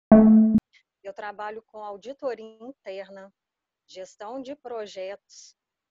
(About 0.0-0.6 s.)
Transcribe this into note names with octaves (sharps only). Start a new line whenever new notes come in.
A3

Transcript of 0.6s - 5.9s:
Eu trabalho com auditoria interna, gestão de projetos,